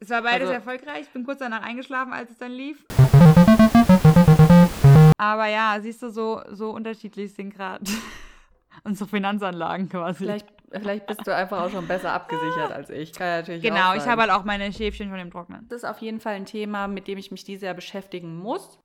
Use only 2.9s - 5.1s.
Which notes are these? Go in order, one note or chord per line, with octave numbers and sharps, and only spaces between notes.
C3
C#3
F3
D#3
F3
A3
A3
A#3
F#3
D#3
F3
D#3
D#3
F3
C#3
D#3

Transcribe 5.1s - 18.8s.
Aber ja, siehst du, so, so unterschiedlich sind gerade unsere Finanzanlagen quasi. Vielleicht Vielleicht bist du einfach auch schon besser abgesichert als ich. Kann ja natürlich genau, ich habe halt auch meine Schäfchen von dem Trocknen. Das ist auf jeden Fall ein Thema, mit dem ich mich dieses Jahr beschäftigen muss